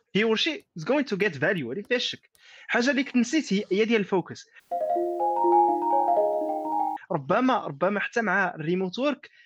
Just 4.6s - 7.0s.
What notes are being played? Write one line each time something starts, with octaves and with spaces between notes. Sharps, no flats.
C5 F5
D#5
F5
F4
C5 G#5
A#5
F4
G#5
D#4 F5
A#5
C#5 G#5
G5
F5
G#4 D#5
F5
D#4
G5
D#4 A#5
G#5
G5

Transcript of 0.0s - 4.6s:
He or she is going to get value هذه فيها الشك. حاجة اللي كنت نسيت هي ديال ال focus.